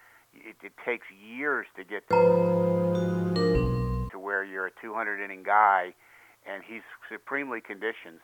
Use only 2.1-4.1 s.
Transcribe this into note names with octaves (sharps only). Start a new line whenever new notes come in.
G#2 F3 B4 C5 A#5 B5
F#4
D4 A#4
B1 C4